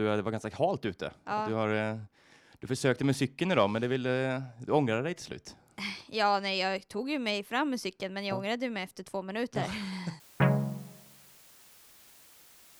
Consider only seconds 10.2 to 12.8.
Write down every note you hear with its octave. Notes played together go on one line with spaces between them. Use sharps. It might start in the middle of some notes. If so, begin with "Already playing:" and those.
C#3 E3 F#3 G#3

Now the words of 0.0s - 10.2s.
du, det var ganska halt ute. Ja. Du, har, eh, du försökte med cykeln idag, men det vill, eh, du ångrade dig till slut. Ja, nej, jag tog ju mig fram med cykeln, men jag Ja. ångrade mig efter två minuter.